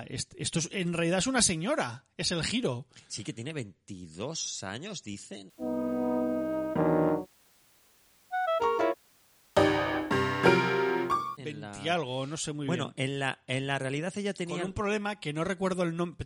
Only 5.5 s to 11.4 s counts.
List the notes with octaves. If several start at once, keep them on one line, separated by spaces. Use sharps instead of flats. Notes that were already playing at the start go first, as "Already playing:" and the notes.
C2 B3 D#4
E2 B2 D#3 F#3 D4
F#5
E5
G#4 A#4 A#5 C#6
E4 F4 A#4 C#5
G#1 C#2 D#4 G4 D5
G2 C3
C3 F3 F#3 A#4 F6 D7
C#6 D6